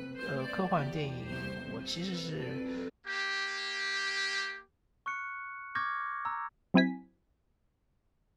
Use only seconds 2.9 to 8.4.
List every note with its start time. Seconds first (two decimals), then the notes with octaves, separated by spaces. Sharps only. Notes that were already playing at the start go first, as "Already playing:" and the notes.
3.07 A#3 G4
5.06 C#6 F6 F#6 C#7
5.75 C#6 D6 F6 G6 G#6 A#6
6.25 A#5 E6
6.74 F#3 C4 E4 G#5 B6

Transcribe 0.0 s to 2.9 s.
呃科幻电影，我其实是